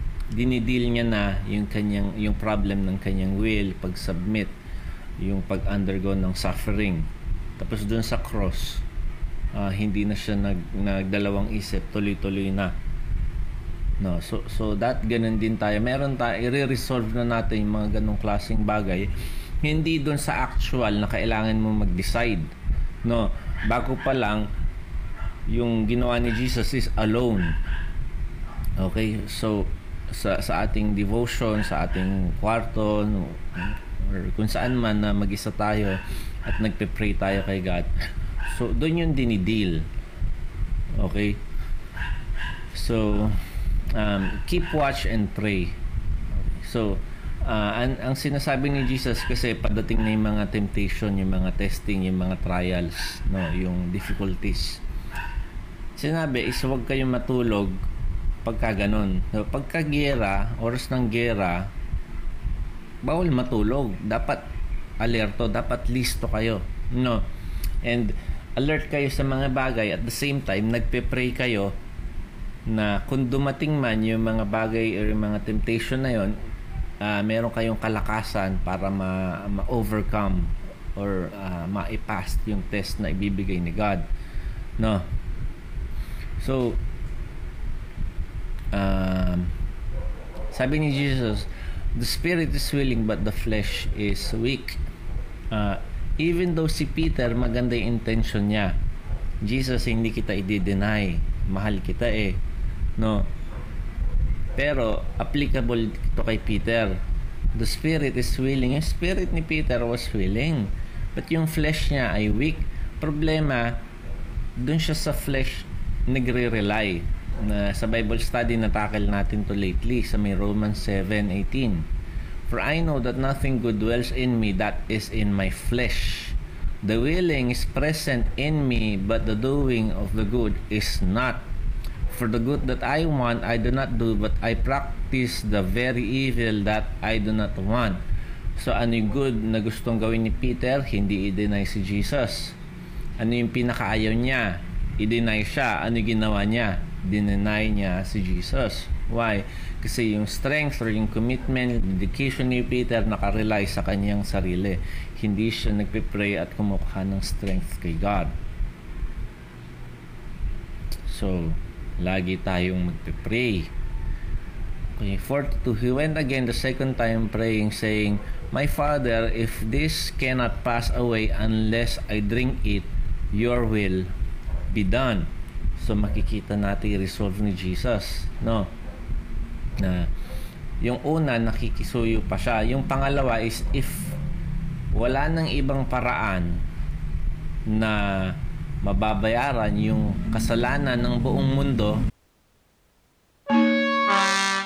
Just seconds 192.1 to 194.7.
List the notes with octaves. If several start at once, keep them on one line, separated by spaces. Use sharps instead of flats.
A#3 D#4 C#5
G3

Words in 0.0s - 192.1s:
dinidil niya na yung, kanyang, yung problem ng kanyang will, pag-submit, yung pag-undergo ng suffering. Tapos dun sa cross, uh, hindi na siya nag, nagdalawang isip, tuloy-tuloy na. No, so so that ganun din tayo. Meron tayo i-resolve na natin yung mga ganong klaseng bagay hindi doon sa actual na kailangan mo mag-decide. No, bago pa lang yung ginawa ni Jesus is alone. Okay? So sa sa ating devotion, sa ating kwarto, no, or kung saan man na mag-isa tayo at nagpe-pray tayo kay God. So doon yung dinidil. Okay? So um, keep watch and pray. So uh, ang, ang sinasabi ni Jesus kasi padating na yung mga temptation, yung mga testing, yung mga trials, no, yung difficulties. Sinabi is huwag kayong matulog pagka ganun. So, pagka gera, oras ng gera, bawal matulog. Dapat alerto, dapat listo kayo. No. And alert kayo sa mga bagay at the same time nagpe-pray kayo na kung dumating man yung mga bagay or yung mga temptation na yon uh, meron kayong kalakasan para ma- ma-overcome or uh, ma-pass yung test na ibibigay ni God. No. So um, sabi ni Jesus, the spirit is willing but the flesh is weak. Uh, even though si Peter maganda yung intention niya, Jesus hindi kita i-deny. Mahal kita eh. No pero, applicable to kay Peter. The spirit is willing. Yung spirit ni Peter was willing. But yung flesh niya ay weak. Problema, dun siya sa flesh nagre-rely. Na sa Bible study na tackle natin to lately sa may Romans 7:18. For I know that nothing good dwells in me that is in my flesh. The willing is present in me, but the doing of the good is not For the good that I want, I do not do, but I practice the very evil that I do not want. So, ano yung good na gustong gawin ni Peter? Hindi i-deny si Jesus. Ano yung pinakaayaw niya? I-deny siya. Ano yung ginawa niya? Dineny niya si Jesus. Why? Kasi yung strength or yung commitment, dedication ni Peter nakarely sa kanyang sarili. Hindi siya nagpe-pray at kumukuha ng strength kay God. So, lagi tayong magpe-pray. Okay, 42, he went again the second time praying, saying, My Father, if this cannot pass away unless I drink it, your will be done. So makikita natin resolve ni Jesus, no? Na yung una nakikisuyo pa siya. Yung pangalawa is if wala nang ibang paraan na mababayaran yung kasalanan ng buong mundo